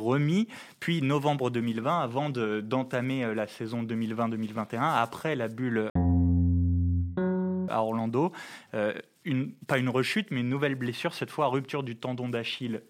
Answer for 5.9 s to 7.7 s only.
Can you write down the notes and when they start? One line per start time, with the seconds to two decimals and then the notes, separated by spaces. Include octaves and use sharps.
5.95 F2
7.17 F#3